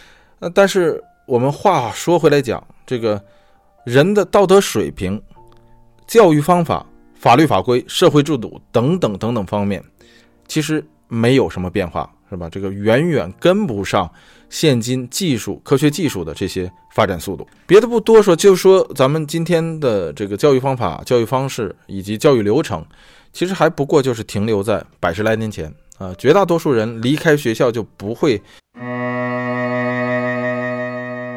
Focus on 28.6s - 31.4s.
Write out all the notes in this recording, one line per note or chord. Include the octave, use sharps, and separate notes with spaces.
B2 D#5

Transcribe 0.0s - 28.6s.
呃，但是我们话说回来讲，这个人的道德水平、教育方法、法律法规、社会制度等等等等方面，其实没有什么变化，是吧？这个远远跟不上现今技术、科学技术的这些发展速度。别的不多说，就说咱们今天的这个教育方法、教育方式以及教育流程，其实还不过就是停留在百十来年前。啊，绝大多数人离开学校就不会